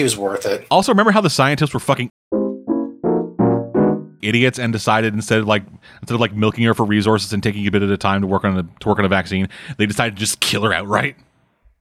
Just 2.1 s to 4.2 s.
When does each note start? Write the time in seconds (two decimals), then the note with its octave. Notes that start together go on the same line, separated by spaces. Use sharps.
2.32 G#3 C4 E4 G4 C5
2.67 A#3 C#4 E4
3.04 F3 A#3 D#4 F#4 A4
3.39 A#2 F#3 A#3 C#4
3.74 D#3 G#3 B3 D4 F#4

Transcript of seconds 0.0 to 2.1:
she were, was worth it. also remember how the scientists were fucking